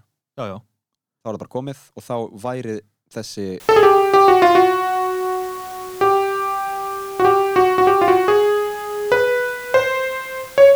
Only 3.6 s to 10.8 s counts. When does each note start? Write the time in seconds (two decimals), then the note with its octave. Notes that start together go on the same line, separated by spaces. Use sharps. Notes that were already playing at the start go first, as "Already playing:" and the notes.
3.69 A4
3.76 G#4
3.83 G4
4.14 G4
4.28 F#4
4.42 F4
4.55 F#4
6.01 G4
7.20 F#4
7.25 G4
7.56 F#4
7.78 F#4
7.87 G4
8.01 F4
8.08 F#4
8.28 G#4
9.12 B4
9.74 C5
10.58 C#5